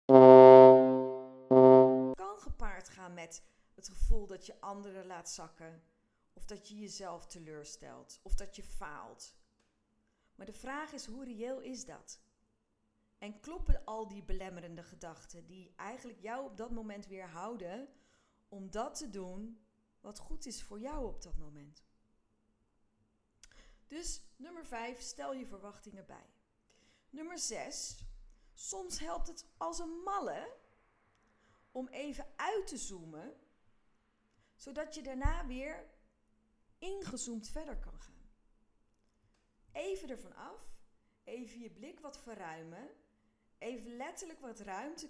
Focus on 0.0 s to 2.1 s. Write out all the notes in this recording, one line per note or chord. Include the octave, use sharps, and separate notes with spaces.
C3
C3